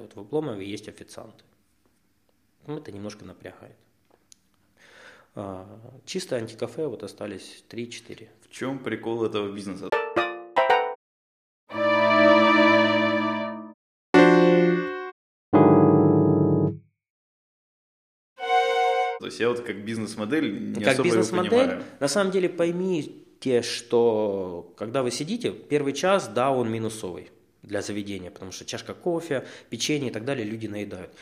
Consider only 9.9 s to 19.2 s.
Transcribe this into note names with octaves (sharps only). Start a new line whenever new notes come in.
A4 A#4 D5 A5
F4 D5 D#6
C5 E5 G5 A#5 B5
A4 B4 F#5 G5 A#5
A2 D#4 E4 D5
F3 D4 F#4 C5
G#2 D3 D#3 F#3 E4 G#4
A#4 C5 F#5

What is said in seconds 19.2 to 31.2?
То есть я вот как бизнес-модель не как особо его бизнес-модель, понимаю. на самом деле поймите, что когда вы сидите, первый час, да, он минусовый для заведения, потому что чашка кофе, печенье и так далее люди наедают.